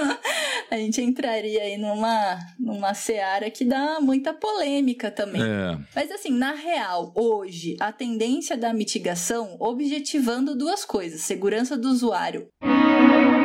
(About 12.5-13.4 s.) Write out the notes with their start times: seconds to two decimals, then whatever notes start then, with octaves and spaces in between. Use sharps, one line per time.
12.63 B3 C#4 D#4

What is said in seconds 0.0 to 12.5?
a gente entraria aí numa, numa seara que dá muita polêmica também. É. Mas assim, na real, hoje, a tendência da mitigação, objetivando duas coisas, segurança do usuário,